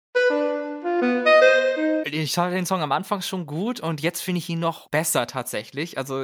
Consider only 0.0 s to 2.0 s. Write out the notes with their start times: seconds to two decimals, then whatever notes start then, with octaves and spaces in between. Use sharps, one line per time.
0.16 B4
0.30 D4
0.84 F4
1.01 B3
1.26 D#5
1.42 C5
1.77 D#4